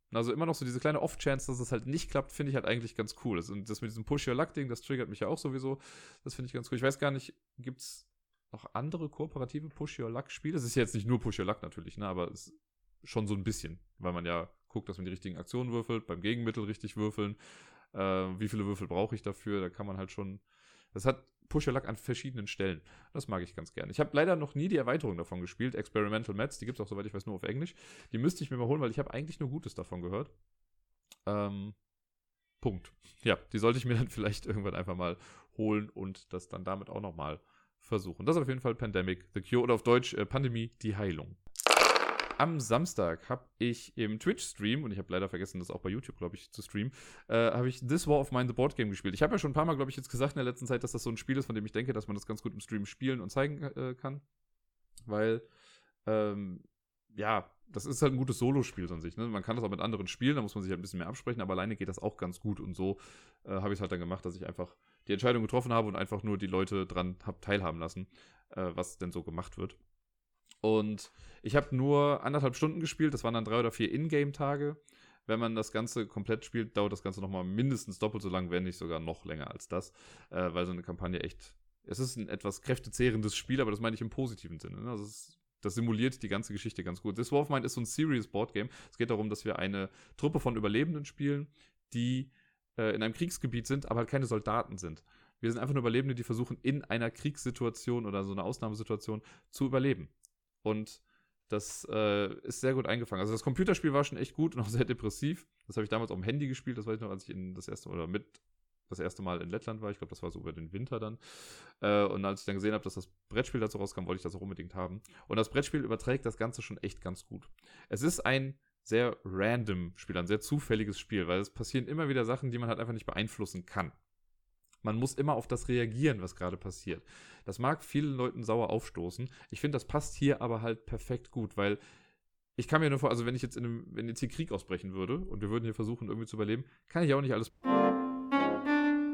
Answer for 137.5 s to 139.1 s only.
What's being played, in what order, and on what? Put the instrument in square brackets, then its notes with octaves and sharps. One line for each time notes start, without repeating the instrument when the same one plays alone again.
[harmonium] D3 G3 A#3 D4 F4 [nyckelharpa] C4
[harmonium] G#2 F3 G#3 [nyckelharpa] C#4
[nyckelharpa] D4